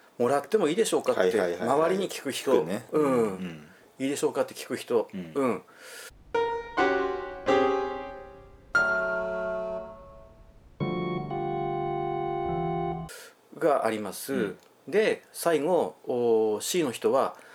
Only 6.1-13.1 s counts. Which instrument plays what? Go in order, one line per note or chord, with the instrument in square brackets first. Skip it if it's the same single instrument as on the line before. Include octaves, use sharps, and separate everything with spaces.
[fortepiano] A#4
C#4 F#4 G4 F#5 C6
C4 C#4 G4 G#4
[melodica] F#3 A3 [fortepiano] F6
[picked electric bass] D3 G3 A3 [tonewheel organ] F3 F#4 C#6
[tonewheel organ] F4 G4 F#5
[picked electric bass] C#2 E3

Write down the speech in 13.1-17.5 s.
があります、で最後お C の人は